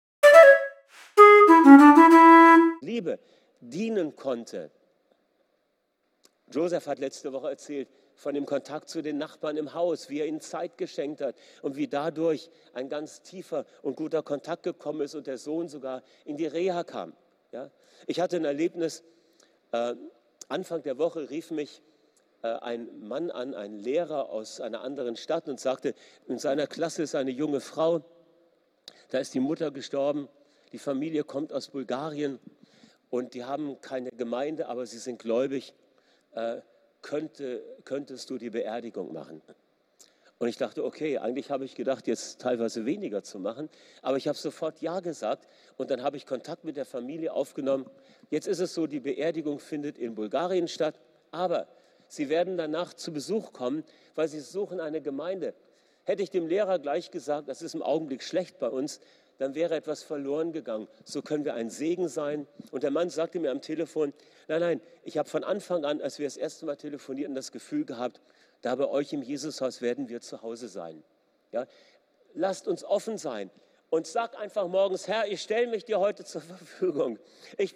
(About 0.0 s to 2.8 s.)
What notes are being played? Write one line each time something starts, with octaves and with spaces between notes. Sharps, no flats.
D5
E5
C#5
G#4
E4
C#4
D4
E4
E4